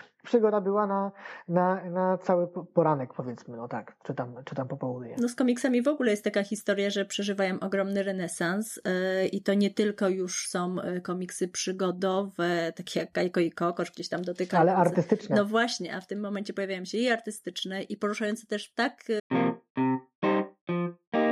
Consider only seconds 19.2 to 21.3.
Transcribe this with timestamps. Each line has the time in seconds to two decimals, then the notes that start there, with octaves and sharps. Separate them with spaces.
19.31 C3 F3 A#3
19.77 C3
20.23 G3 D#4 G4 C5
20.69 F3
21.14 A#3 D#4 G4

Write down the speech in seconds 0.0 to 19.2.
przygoda była na, na, na cały poranek, powiedzmy, no tak, czy tam, czy tam popołudnie. No z komiksami w ogóle jest taka historia, że przeżywają ogromny renesans i to nie tylko już są komiksy przygodowe, takie jak Kajko i Kokosz, gdzieś tam dotykają. Ale artystyczne. No właśnie, a w tym momencie pojawiają się i artystyczne, i poruszające też tak